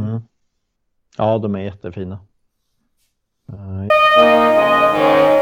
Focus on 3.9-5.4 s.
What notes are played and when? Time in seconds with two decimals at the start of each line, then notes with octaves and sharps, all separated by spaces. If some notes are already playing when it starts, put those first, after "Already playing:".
Already playing: D#5
4.16 A#2 A#3 D#4
4.53 F2 C#3 G#3 D#5
4.92 G#2 D#3 C#4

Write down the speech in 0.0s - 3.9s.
mm. Ja, de är jättefina. Eh,